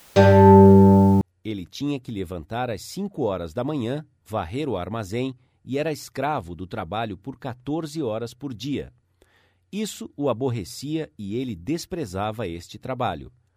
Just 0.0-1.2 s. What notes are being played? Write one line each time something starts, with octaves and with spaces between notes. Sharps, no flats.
G2 G3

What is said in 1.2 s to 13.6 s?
ele tinha que levantar às cinco horas da manhã, varrer o armazém e era escravo do trabalho por 14 horas por dia. Isso o aborrecia e ele desprezava este trabalho.